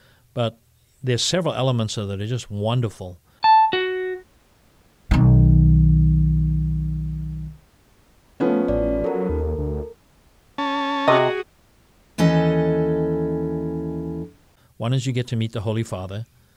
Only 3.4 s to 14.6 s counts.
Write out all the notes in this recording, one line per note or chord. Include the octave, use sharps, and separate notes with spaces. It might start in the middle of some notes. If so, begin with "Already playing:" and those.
A5
F#4
B1 D#3
F3 A3 B3 C#4
A1 D5
F#3 A4 A#4
D#2
D2
C#4 A5
C3 F#4 G#4 D#5
D#2 E3 C#4 A4 D#5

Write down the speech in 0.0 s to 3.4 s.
but there's several elements of it that are just wonderful.